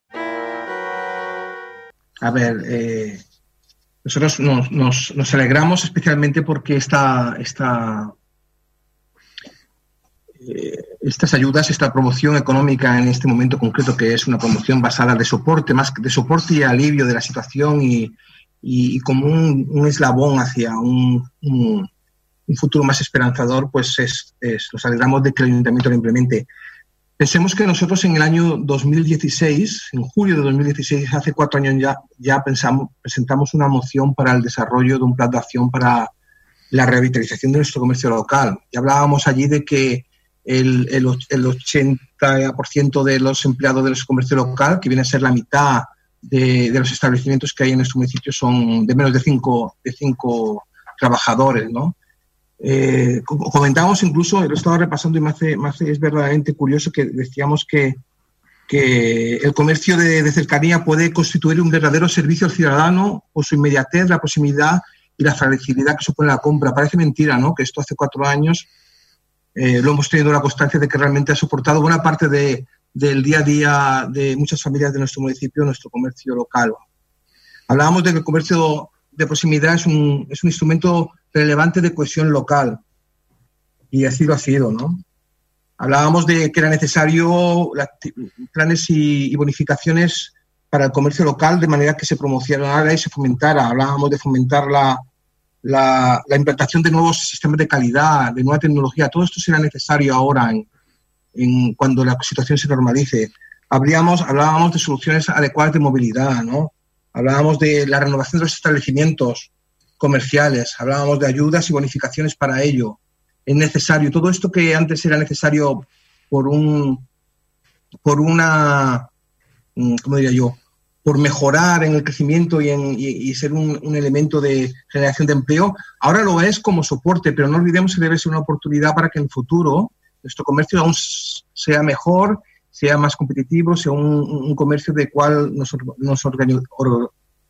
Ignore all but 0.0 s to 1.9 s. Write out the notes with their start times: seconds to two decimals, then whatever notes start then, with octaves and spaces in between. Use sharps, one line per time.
0.14 A#2 E4 A#4 G5
0.67 F#3 F#4 B4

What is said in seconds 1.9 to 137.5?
a ver, eh, nosotros nos, nos, nos, alegramos especialmente porque esta, esta, eh, estas ayudas, esta promoción económica en este momento concreto, que es una promoción basada de soporte, más de soporte y alivio de la situación y, y, y como un, un, eslabón hacia un, un un futuro más esperanzador, pues es, es, nos alegramos de que el ayuntamiento lo implemente. Pensemos que nosotros en el año 2016, en julio de 2016, hace cuatro años ya, ya pensamos, presentamos una moción para el desarrollo de un plan de acción para la revitalización de nuestro comercio local. Y hablábamos allí de que el, el, el 80% de los empleados de nuestro comercio local, que viene a ser la mitad de, de, los establecimientos que hay en nuestro municipio, son de menos de cinco, de cinco trabajadores, ¿no? Eh, comentamos incluso, lo estaba repasando y es verdaderamente curioso que decíamos que, el comercio de, cercanía puede constituir un verdadero servicio al ciudadano por su inmediatez, la proximidad y la facilidad que supone la compra. Parece mentira, ¿no? Que esto hace cuatro años eh, lo hemos tenido la constancia de que realmente ha soportado buena parte de, del día a día de muchas familias de nuestro municipio, nuestro comercio local. Hablábamos de que el comercio de proximidad es un, es un instrumento relevante de cohesión local. Y así lo ha sido, ¿no? Hablábamos de que era necesario planes y, y bonificaciones para el comercio local de manera que se promocionara y se fomentara. Hablábamos de fomentar la, la, la, implantación de nuevos sistemas de calidad, de nueva tecnología. Todo esto será necesario ahora en, en cuando la situación se normalice. Habríamos, hablábamos de soluciones adecuadas de movilidad, ¿no? Hablábamos de la renovación de los establecimientos, comerciales, hablábamos de ayudas y bonificaciones para ello. Es necesario, todo esto que antes era necesario por un por una mm, ¿cómo diría yo? por mejorar en el crecimiento y, en, y, ser un, un, elemento de generación de empleo, ahora lo es como soporte, pero no olvidemos que debe ser una oportunidad para que en el futuro nuestro comercio aún sea mejor, sea más competitivo, sea un, comercio de cual nos, nos, or,